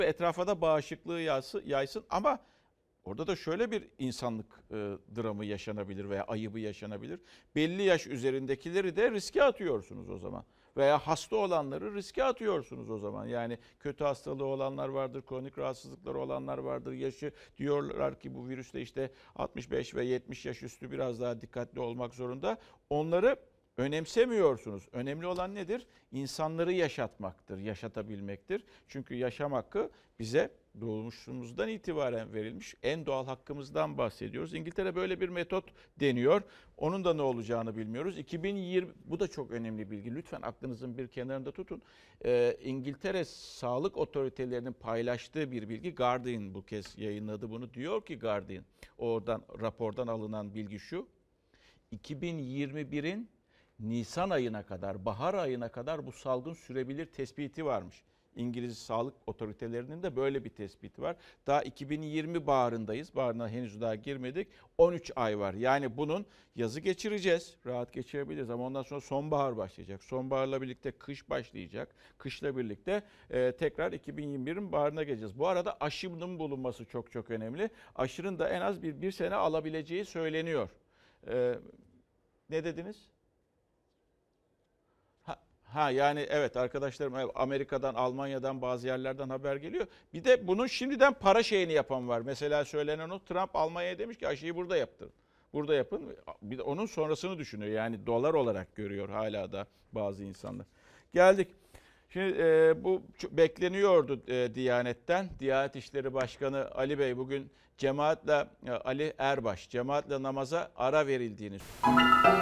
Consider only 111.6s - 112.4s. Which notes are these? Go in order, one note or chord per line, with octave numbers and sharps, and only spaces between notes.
D2 B2 G#5 B5
E6 F6 A6 B6 F7
D#6 E6
F#3 G4 E5 F5 E7